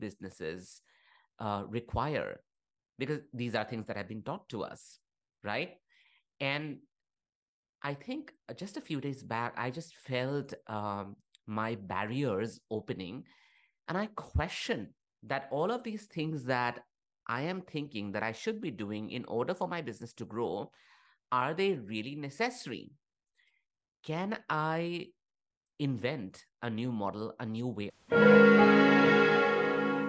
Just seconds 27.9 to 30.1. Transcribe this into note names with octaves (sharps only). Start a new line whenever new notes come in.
D#3 G#3 C#4 F#4 A#4
B4
A#4
G#4
A#4